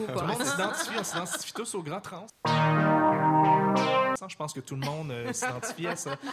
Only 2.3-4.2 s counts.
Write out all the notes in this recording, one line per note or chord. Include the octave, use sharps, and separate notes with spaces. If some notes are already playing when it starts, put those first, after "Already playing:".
A#2 D#3 D#4
G3
C3
G3
C3 C4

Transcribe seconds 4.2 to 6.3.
hein. Je pense que tout le monde euh, s'identifie à ça.